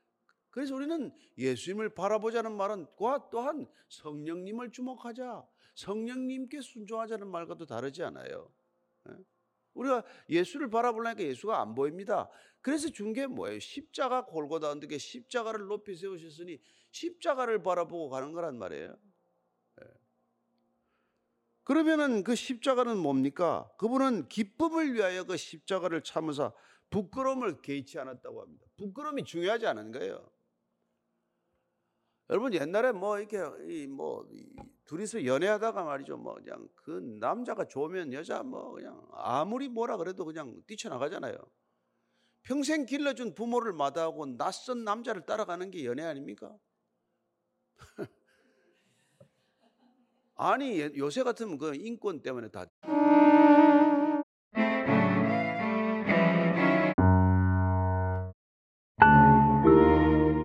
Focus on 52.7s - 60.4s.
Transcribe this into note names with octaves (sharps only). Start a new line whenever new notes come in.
D4 D#4
G#3 A3 C4 E4
A2 C#3 F#3 A3 C#4 D4
E3 F5
G3 A3
E3 F3 G3 G#3 C#4
D#3 F#3 C#4 E4 F4
F#2
D2 C#3 G#4 A5 F#6
D#2 D#3 E4 F4 G4 A#4 E6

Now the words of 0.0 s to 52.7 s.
그래서 우리는 예수님을 바라보자는 말은 또한 성령님을 주목하자. 성령님께 순종하자는 말과도 다르지 않아요. 예? 우리가 예수를 바라보려니까 예수가 안 보입니다. 그래서 준게 뭐예요? 십자가 골고다 언덕에 십자가를 높이 세우셨으니 십자가를 바라보고 가는 거란 말이에요. 예. 그러면은 그 십자가는 뭡니까? 그분은 기쁨을 위하여 그 십자가를 참으사 부끄러움을 개의치 않았다고 합니다. 부끄러움이 중요하지 않은 거예요. 여러분 옛날에 뭐 이렇게 뭐 둘이서 연애하다가 말이죠 뭐 그냥 그 남자가 좋으면 여자 뭐 그냥 아무리 뭐라 그래도 그냥 뛰쳐나가잖아요. 평생 길러준 부모를 마다하고 낯선 남자를 따라가는 게 연애 아닙니까? 아니 요새 같으면 그 인권 때문에 다